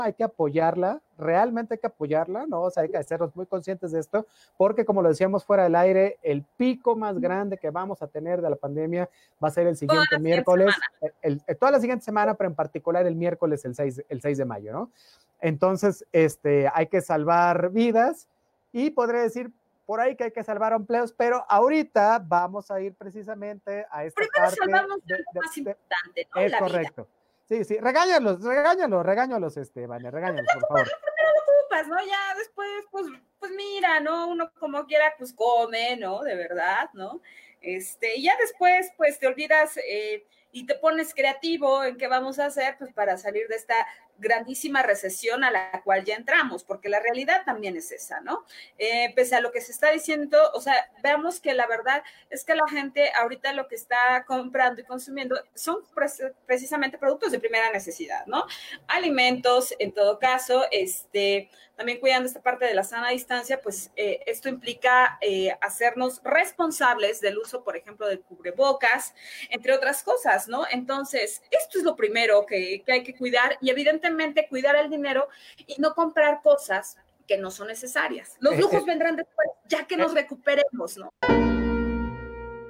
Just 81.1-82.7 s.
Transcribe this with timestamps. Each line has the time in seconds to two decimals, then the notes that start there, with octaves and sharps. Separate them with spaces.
81.23 B4
81.28 B1 B2 A#3 D4 A#4